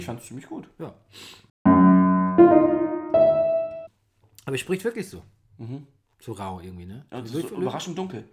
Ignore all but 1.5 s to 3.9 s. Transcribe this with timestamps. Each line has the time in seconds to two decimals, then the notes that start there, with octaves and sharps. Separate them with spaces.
1.66 F#2
2.38 F4
2.51 D#4
3.14 E5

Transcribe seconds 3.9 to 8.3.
Aber er spricht wirklich so. So rau irgendwie, ne? Ja, so überraschend dunkel.